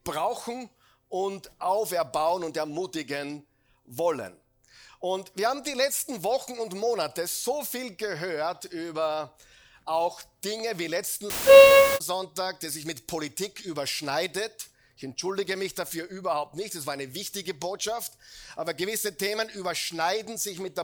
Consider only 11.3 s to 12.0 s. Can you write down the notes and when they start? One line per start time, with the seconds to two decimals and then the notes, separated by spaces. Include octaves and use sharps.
11.48 C#5